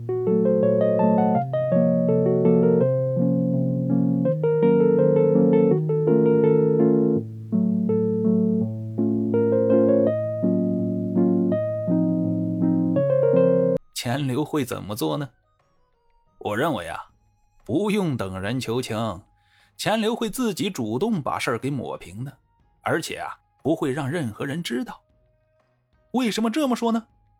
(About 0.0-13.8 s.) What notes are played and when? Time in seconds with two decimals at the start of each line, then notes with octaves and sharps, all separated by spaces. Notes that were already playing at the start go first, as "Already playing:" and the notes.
Already playing: A#2
0.09 F#4
0.27 F#3 A3 A4
0.45 C5
0.63 A#2 C#5
0.81 D#5
0.99 F#3 A3 A5
1.18 F#5
1.35 C3 F5
1.53 D#5
1.72 F3 C#5
1.76 A#3
2.08 C3 A4
2.26 F#4
2.45 F3 A#3 A4
2.63 A#4
2.81 C3 C5
3.17 F3 A#3 C#4
3.54 C3
3.90 F3 A#3 C#4
4.25 D#3 C5
4.44 A#4
4.62 F#3 A#3 C#4 A#4
4.80 A4
4.99 D#3 C5
5.16 A4
5.35 F#3 A#3 C#4
5.53 A4
5.71 D#3 F#4
5.89 A4
6.07 A3 C#4 F4 A#4
6.26 A#4
6.44 D#3 A4
6.79 A3 C#4 F4
7.16 A2
7.52 F#3 A3
7.89 A2 A4
8.25 F#3 A3
8.61 A2
8.98 A3 C#4 F4
9.33 A2 A#4
9.52 C5
9.70 A3 C#4 F4 C5
9.89 C#5
10.07 A2 D#5
10.43 F#3 A#3 C#4 F4
10.79 A2
11.16 F#3 A#3 C#4 F4
11.52 A2 D#5
11.88 F3 C4 D#4
12.24 A2
12.61 F3 C4 D#4
12.96 C#3 C#5
13.10 C5
13.23 A#4
13.33 F3 C4 C5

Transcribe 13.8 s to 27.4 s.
钱流会怎么做呢？我认为啊，不用等人求情，钱流会自己主动把事儿给抹平的，而且啊，不会让任何人知道。为什么这么说呢？